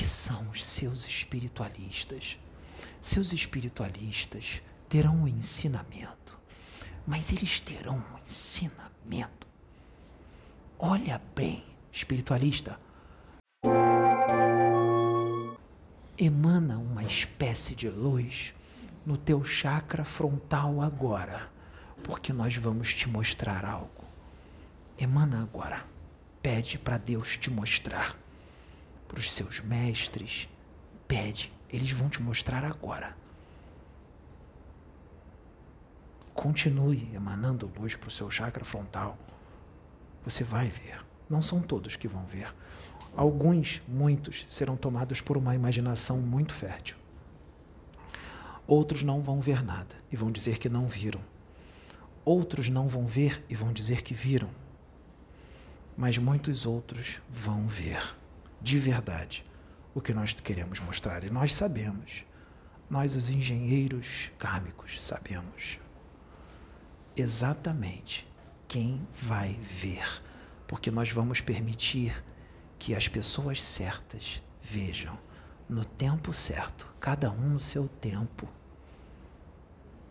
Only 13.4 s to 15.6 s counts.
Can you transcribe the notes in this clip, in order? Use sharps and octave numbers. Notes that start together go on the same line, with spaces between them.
A#2 B3 C#4 A4 C5 G5
A#2 D5
C#6